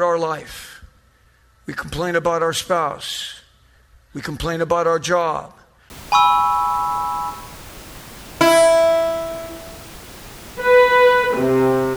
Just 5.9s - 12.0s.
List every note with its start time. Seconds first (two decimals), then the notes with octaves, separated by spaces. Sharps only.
6.12 G#5 B5 C#6 E6
8.41 E4
10.60 B4
11.36 C3